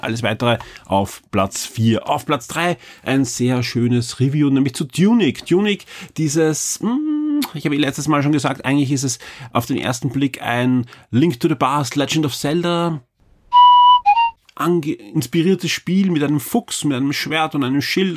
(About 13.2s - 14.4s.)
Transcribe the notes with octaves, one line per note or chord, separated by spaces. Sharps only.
B5
G#5
A#5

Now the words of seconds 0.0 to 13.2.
Alles weitere auf Platz 4. Auf Platz 3 ein sehr schönes Review, nämlich zu Tunic. Tunic, dieses... Hm, ich habe letztes Mal schon gesagt, eigentlich ist es auf den ersten Blick ein Link to the Past, Legend of Zelda